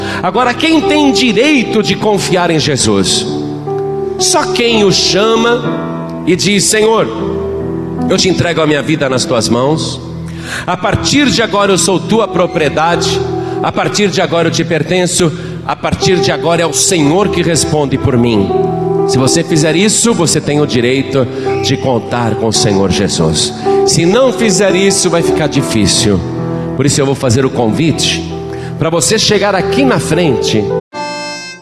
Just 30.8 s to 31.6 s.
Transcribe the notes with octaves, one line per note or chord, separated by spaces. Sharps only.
B1 F3 D4 C5 A5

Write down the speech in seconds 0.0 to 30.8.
Agora, quem tem direito de confiar em Jesus? Só quem o chama e diz: Senhor, eu te entrego a minha vida nas tuas mãos. A partir de agora eu sou tua propriedade. A partir de agora eu te pertenço. A partir de agora é o Senhor que responde por mim. Se você fizer isso, você tem o direito de contar com o Senhor Jesus. Se não fizer isso, vai ficar difícil. Por isso eu vou fazer o convite para você chegar aqui na frente,